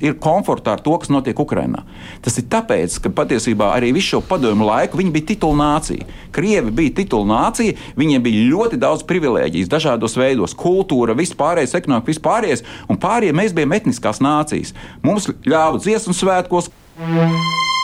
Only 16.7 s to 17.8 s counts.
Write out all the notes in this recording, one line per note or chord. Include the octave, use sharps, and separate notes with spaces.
E3
C6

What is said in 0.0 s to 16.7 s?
ir komfortā ar to, kas notiek Ukrajinā? Tas ir tāpēc, ka patiesībā arī visu šo padomu laiku viņi bija titulnācija. Krievi bija titulnācija, Viņiem bija ļoti daudz privilēģijas, dažādos veidos, kultūra, vispārējais, ekonomika, vispārējais, un pārējie mēs bijām etniskās nācijas. Mums ļāva dziesmu svētkos